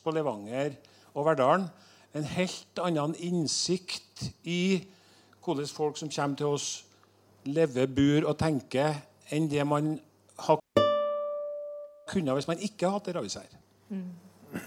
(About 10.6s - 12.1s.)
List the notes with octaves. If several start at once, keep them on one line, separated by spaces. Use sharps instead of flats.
D5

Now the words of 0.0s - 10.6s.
på Levanger og Verdalen en helt annen innsikt i hvordan folk som kommer til oss, lever, bor og tenker, enn det man har